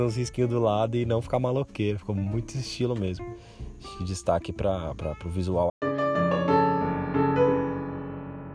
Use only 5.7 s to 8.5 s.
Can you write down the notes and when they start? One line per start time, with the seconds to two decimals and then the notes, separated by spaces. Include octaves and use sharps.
5.82 C#3 D5
5.98 D5
6.15 F2 D5
6.31 C#5
6.48 C#3 A4
6.81 F#1
7.14 C#3 A4
7.36 B4
7.47 C#3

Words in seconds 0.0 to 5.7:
uns risquinhos do lado e não ficar maloqueiro, ficou muito estilo mesmo. Destaque para o visual,